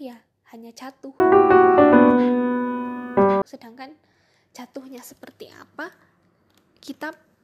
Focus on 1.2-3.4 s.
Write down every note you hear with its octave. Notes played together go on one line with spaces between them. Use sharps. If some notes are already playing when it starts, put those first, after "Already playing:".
Already playing: E4 F#4
G4
F#4
D4
B3
G3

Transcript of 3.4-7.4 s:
Sedangkan jatuhnya seperti apa kita